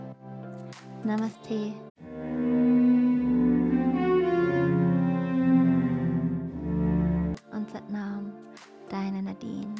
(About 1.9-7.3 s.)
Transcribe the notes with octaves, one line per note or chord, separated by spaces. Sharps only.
D#2 D#3 B3
D2 D3 F3
C4
F#4
F2 C#3 F3 F4
C4
E2 C3 F3
D2 D3 F3